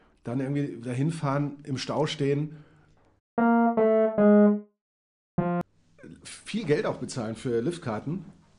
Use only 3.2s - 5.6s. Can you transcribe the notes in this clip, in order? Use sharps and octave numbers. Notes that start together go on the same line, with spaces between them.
A#3
A3
G#3
F3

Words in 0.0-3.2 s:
dann irgendwie dahin fahren, im Stau stehen,